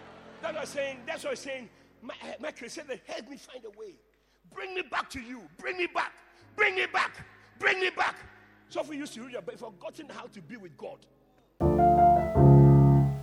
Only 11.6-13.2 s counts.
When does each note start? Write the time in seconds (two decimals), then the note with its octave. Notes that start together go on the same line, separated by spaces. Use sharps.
11.61 D2 D3 F3 D5
11.78 F5
11.98 F5
12.16 E5
12.35 C#2 C#3 F3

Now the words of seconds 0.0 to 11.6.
That's what I'm saying. That's what I'm saying. My, my Christian, help me find a way. Bring me back to you. Bring me back. Bring me back. Bring me back. Some of you used to read your but forgotten how to be with God.